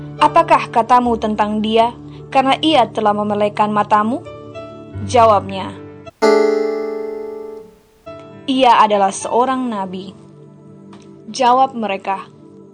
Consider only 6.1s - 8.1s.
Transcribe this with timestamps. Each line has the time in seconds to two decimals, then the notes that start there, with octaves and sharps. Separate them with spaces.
6.22 A3 D4 G4 G#4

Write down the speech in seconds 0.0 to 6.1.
apakah katamu tentang dia karena ia telah memelekan matamu?" Jawabnya,